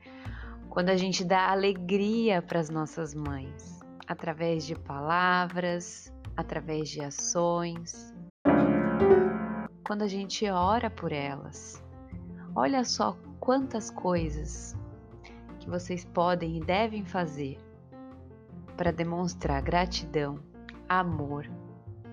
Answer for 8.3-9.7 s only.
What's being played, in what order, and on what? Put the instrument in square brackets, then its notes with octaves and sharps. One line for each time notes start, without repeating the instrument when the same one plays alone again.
[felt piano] D2 C#3 F3 G#3 C#4 [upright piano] D4
[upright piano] G4
F#4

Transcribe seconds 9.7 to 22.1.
quando a gente ora por elas. Olha só quantas coisas que vocês podem e devem fazer para demonstrar gratidão, amor,